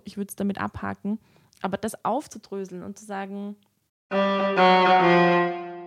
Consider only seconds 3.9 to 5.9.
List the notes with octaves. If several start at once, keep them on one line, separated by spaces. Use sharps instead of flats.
G3
F#3
F3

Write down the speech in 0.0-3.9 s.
Ich würde es damit abhaken. Aber das aufzudröseln und zu sagen,